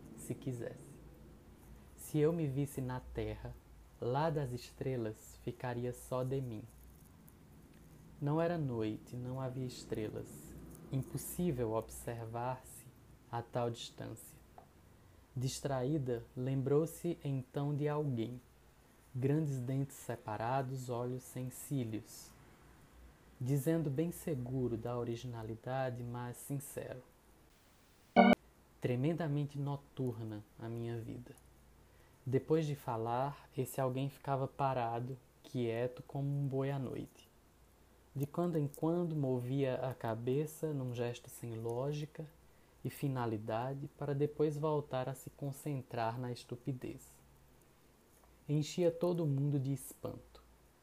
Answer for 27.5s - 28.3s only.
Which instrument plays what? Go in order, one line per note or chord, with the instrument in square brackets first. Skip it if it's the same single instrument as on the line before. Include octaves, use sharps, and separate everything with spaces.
[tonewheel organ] G3 A#3 F#5